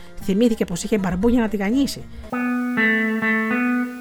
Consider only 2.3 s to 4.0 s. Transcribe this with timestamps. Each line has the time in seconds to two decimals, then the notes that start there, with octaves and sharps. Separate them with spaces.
2.32 B3
2.77 A3
3.22 A3
3.51 B3